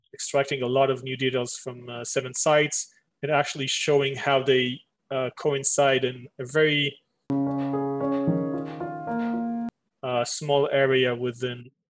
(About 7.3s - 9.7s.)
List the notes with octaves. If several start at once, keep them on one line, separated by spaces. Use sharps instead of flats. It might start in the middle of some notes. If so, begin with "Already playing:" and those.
Already playing: C#3
C#4
G#4
C#4
D#3
F4
F4
A#3
F4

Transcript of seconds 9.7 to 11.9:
uh, small area within